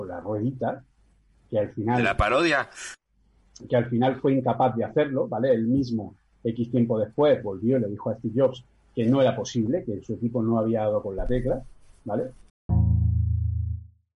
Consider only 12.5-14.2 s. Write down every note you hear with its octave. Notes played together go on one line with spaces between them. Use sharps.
E2 A2